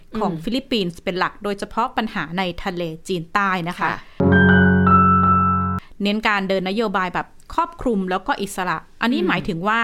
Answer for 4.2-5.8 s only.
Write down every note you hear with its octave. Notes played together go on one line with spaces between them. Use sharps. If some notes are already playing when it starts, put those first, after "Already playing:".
Already playing: F#2 C#3 F#3 C#4
G6
F#6
E6
E6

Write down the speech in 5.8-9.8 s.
เน้นการเดินนโยบายแบบครอบคลุมแล้วก็อิสระ อันนี้อืมหมายถึงว่า